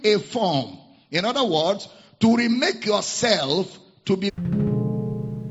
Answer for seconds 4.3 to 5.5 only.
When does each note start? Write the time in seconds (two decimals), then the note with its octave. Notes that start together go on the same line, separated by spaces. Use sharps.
4.38 F3
4.45 C#3
4.52 G#3
4.60 D3
4.67 B2